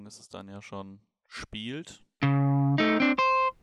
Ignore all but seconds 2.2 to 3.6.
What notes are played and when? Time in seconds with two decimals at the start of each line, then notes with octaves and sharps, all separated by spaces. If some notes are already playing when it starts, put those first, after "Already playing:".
2.23 C#3
2.78 A3 D#4
3.00 C4 D4
3.19 C5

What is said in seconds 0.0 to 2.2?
ist es dann ja schon spielt